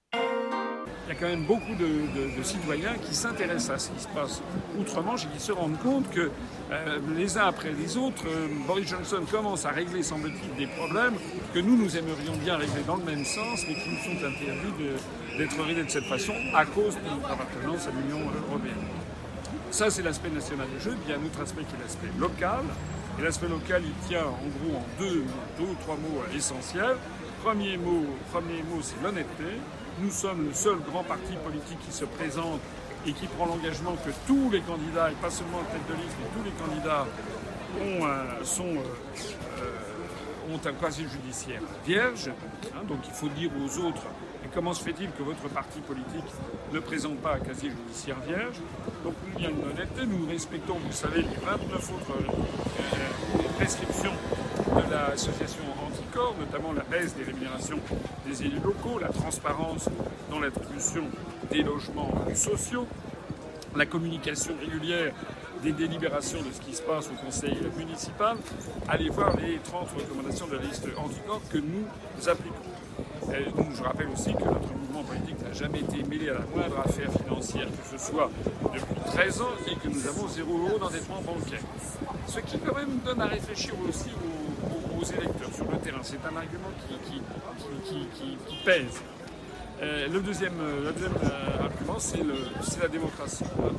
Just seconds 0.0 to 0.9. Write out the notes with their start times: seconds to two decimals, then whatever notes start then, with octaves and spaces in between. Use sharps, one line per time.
0.13 A#3 C4 A#4 F5
0.51 D#4 G4 C6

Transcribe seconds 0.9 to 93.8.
Il y a quand même beaucoup de, citoyens qui s'intéressent à ce qui se passe outre-Manche et qui se rendent compte que euh, les uns après les autres, euh, Boris Johnson commence à régler, semble-t-il, des problèmes que nous, nous aimerions bien régler dans le même sens, mais qui nous sont interdits d'être réglés de cette façon à cause de notre appartenance à l'Union européenne. Ça, c'est l'aspect national du jeu. Il y a un autre aspect qui est l'aspect local. Et l'aspect local, il tient en gros en deux, deux ou trois mots essentiels. Premier mot, premier mot c'est l'honnêteté. Nous sommes le seul grand parti politique qui se présente et qui prend l'engagement que tous les candidats, et pas seulement la tête de liste, mais tous les candidats ont, euh, sont, euh, euh, ont un judiciaire vierge. Hein, donc il faut dire aux autres comment se fait-il que votre parti politique ne présente pas un casier judiciaire vierge Donc il y a une honnêteté, nous respectons, vous savez, les 29 autres prescriptions de l'association Anticor, notamment la baisse des rémunérations des élus locaux, la transparence dans l'attribution des logements sociaux, la communication régulière des délibérations de ce qui se passe au conseil municipal, allez voir les 30 recommandations de la liste Anticor que nous appliquons. Je rappelle aussi que notre mouvement politique n'a jamais été mêlé à la moindre affaire financière que ce soit depuis 13 ans et que nous avons zéro euro d'endettement bancaire. Ce qui quand même donne à réfléchir aussi aux, électeurs sur le terrain. C'est un argument qui, pèse. Euh, le deuxième, euh, euh, argument, c'est la démocratie.